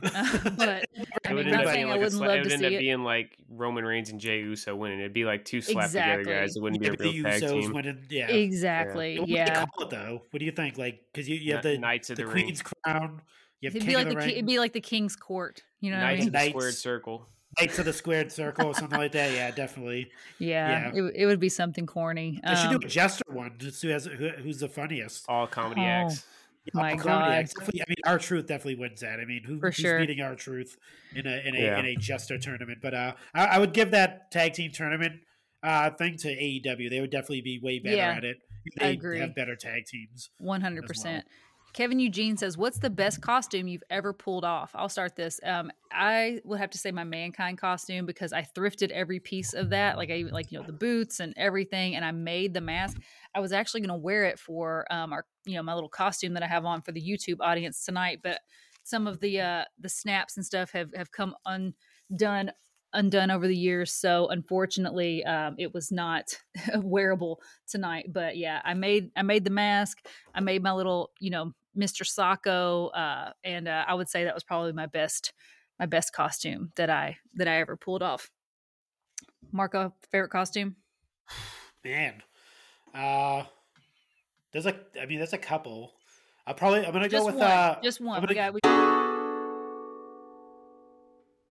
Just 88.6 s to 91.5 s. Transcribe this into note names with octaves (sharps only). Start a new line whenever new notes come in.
B3 D4 F#4 G#4 A4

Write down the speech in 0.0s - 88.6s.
Um, but I would mean, end not up saying being I like wouldn't sla- love it to would end see up being like Roman Reigns and Jey Uso winning. It'd be like two slapped Exactly. together guys. It wouldn't be a but the real tag Usos team. went in, yeah. Exactly. What do they Yeah. call it though? What do you think? Like, because you, you have the Knights of the the Ring. Queen's Crown, you have It'd King be like of the the ki- it'd be like the King's Court. You know what I Knights mean? of the Knights. squared circle. Knights of the Squared Circle or something like that. Yeah, definitely. Yeah, Yeah. It, it would be something corny. They should Um, do a Jester one. Just who has who, who's the funniest? All comedy Oh. acts. my All God. acts. Definitely- I mean, R-Truth definitely wins that. I mean, who, For who's sure. beating R-Truth in a in a Yeah. in a Jester tournament? But uh, I, I would give that tag team tournament uh thing to AEW. They would definitely be way better Yeah, at it. I They agree. have better tag teams. One hundred percent. Kevin Eugene says, "What's the best costume you've ever pulled off?" I'll start this. Um, I would have to say my Mankind costume because I thrifted every piece of that, like I like you know the boots and everything, and I made the mask. I was actually going to wear it for um our you know my little costume that I have on for the YouTube audience tonight, but some of the uh the snaps and stuff have have come undone undone over the years so unfortunately um, it was not wearable tonight but yeah i made i made the mask i made my little you know mr Socko uh, and uh, i would say that was probably my best my best costume that i that i ever pulled off marco favorite costume Man, uh, there's a. I mean, there's a couple. I probably I'm gonna just go with one uh, just one I'm we got we